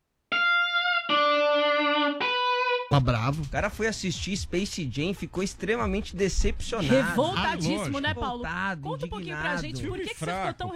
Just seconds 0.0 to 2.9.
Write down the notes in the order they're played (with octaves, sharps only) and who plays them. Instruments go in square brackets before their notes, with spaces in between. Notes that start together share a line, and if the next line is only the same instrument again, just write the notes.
[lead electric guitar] F5
D4
B4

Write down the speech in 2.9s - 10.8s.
Tá bravo. O cara foi assistir Space Jam e ficou extremamente decepcionado. Revoltadíssimo, lógico. né, Paulo? Revoltado, Conta um pouquinho pra gente por Filme que, que você ficou fraco, tão pô.